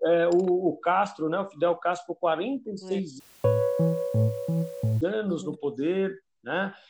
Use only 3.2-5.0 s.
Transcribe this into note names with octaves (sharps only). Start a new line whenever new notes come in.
A2 B4 C#5
E3
A2
E3
A2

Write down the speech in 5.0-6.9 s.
uhum. anos no poder, né?